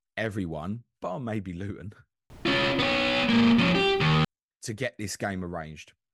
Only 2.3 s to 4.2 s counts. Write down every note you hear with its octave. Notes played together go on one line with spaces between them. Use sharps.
C#4 F4
B3 C#5
G#2 A#3
F3 C#4
G4
D#2